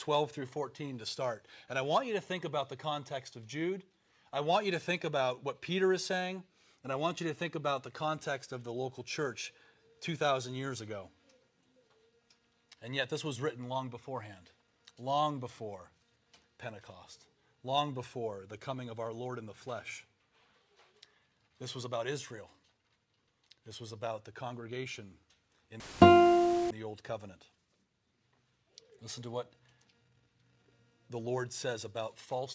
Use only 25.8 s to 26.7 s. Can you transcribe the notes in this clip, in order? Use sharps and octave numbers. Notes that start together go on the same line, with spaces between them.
F4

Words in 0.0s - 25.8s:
12 through 14 to start. And I want you to think about the context of Jude. I want you to think about what Peter is saying. And I want you to think about the context of the local church 2,000 years ago. And yet, this was written long beforehand, long before Pentecost, long before the coming of our Lord in the flesh. This was about Israel. This was about the congregation in